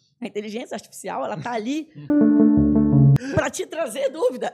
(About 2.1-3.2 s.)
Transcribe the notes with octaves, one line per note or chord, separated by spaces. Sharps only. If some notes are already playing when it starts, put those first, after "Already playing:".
Already playing: D4
A3
A3
D2
A3
C#3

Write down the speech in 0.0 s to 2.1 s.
A inteligência artificial, ela está ali